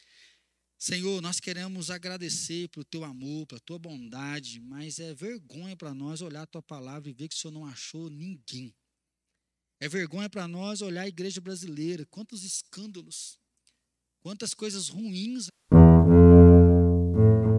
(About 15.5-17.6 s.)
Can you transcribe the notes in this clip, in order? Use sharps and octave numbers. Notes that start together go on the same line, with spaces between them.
E2
F2
A2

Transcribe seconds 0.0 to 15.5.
Senhor, nós queremos agradecer pelo teu amor, pela tua bondade, mas é vergonha para nós olhar a tua palavra e ver que o Senhor não achou ninguém. É vergonha para nós olhar a igreja brasileira, quantos escândalos, quantas coisas ruins